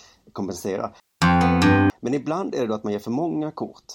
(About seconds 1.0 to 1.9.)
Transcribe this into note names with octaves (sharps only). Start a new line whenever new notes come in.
F2
B3
G2